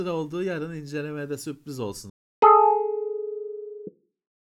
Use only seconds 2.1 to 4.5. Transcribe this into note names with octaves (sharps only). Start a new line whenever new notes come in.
G#4 A4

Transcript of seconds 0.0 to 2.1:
lira olduğu yarın incelemede sürpriz olsun